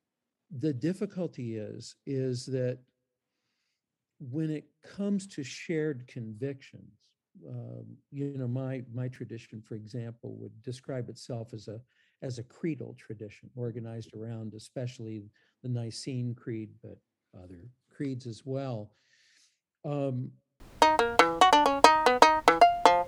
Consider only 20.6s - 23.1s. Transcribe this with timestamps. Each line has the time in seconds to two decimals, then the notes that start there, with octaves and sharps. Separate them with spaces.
20.82 D#4
20.99 A#3
21.19 E3
21.41 F#4
21.53 D4
21.66 C#4
21.84 D#4
22.06 B3
22.22 D#4
22.48 E3
22.61 F5
22.85 F3